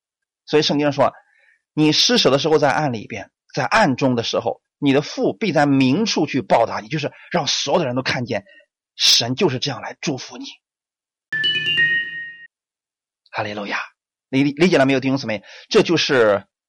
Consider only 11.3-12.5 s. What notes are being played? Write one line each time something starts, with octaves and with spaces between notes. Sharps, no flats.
A6
F#7
D#7
F7
A#6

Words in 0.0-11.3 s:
所以圣经说，你施舍的时候在暗里边，在暗中的时候，你的父必在明处去报答你，就是让所有的人都看见，神就是这样来祝福你。